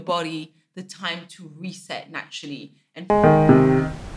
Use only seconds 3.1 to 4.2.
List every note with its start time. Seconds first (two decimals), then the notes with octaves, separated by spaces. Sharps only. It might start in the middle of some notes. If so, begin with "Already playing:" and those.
Already playing: G#3
3.24 D#3
3.49 C3